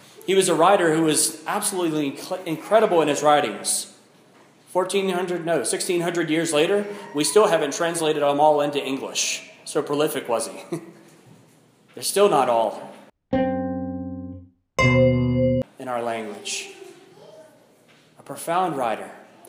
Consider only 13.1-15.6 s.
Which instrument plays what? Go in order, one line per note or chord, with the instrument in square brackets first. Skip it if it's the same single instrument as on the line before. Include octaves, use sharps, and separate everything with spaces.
[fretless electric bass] F#2 C4
[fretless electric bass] D#2 B2 [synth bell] C5